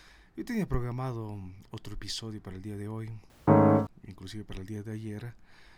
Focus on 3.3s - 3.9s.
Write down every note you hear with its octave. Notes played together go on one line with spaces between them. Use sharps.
G#2 D#3 A3 C#4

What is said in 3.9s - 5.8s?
inclusive para el día de ayer.